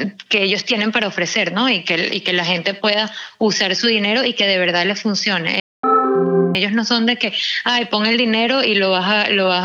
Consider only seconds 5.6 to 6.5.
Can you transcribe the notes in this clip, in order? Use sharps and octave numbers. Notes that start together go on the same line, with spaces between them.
C4 A4
G4
F3
G4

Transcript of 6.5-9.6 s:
Ellos no son de que, ay, pon el dinero y lo vas a, lo vas